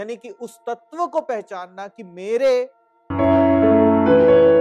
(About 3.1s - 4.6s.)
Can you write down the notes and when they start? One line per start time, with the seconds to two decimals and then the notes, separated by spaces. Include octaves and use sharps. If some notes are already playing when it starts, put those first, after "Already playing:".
Already playing: F#2 E3
3.19 E4 C#5
3.62 A3 A4
4.06 E3 B4
4.28 C#5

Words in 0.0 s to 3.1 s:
यानी कि उस तत्व को पहचानना कि मेरे